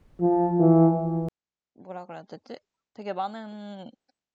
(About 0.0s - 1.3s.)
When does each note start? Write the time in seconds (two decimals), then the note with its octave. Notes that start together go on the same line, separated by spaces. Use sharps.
0.20 F3
0.60 E3